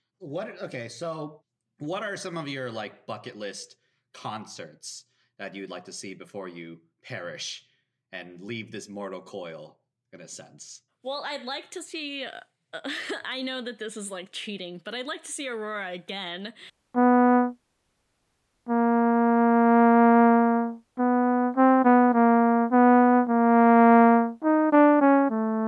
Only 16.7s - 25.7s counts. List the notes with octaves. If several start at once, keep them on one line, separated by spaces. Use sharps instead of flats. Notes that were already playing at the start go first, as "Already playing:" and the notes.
B3
A#3
B3
C4
B3
A#3
B3
A#3
D#4
D4
C#4
A3